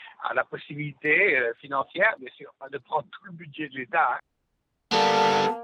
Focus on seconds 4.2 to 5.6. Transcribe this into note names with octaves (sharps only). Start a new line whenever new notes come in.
G3 A#3 B3 A4 A5